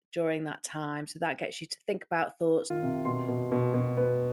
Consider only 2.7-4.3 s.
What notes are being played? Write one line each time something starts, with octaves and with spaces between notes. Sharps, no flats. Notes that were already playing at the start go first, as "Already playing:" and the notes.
Already playing: D#3 F4
C3
B2 C6
B2
B2
B2
B3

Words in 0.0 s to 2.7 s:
during that time. So that gets you to think about thoughts